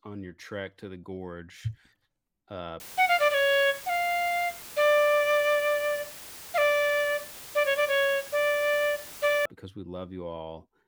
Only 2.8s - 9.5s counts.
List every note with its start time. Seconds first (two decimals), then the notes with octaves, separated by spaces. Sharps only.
2.97 F#5
3.09 F5
3.20 D5
3.31 D5
3.34 C#5
3.86 F#5
3.89 F5
4.76 D5
6.54 F5
6.58 D5
7.55 D5
7.66 C#5
7.77 D5
7.88 C#5
8.32 D5
9.22 D5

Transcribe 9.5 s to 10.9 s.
because we love you all.